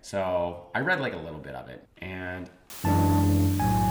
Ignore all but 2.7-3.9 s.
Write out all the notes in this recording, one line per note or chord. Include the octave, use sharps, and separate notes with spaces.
F#2 E3 G#3 D4 A5
B1 A2 F#3 G#5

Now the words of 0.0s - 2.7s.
So I read like a little bit of it, and